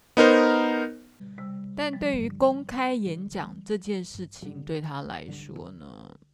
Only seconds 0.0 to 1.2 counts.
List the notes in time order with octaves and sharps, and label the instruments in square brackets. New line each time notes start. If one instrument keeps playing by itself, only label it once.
[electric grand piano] B3 D#4 A#4 C5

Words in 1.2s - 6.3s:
但对于公开演讲这件事情，对他来说呢，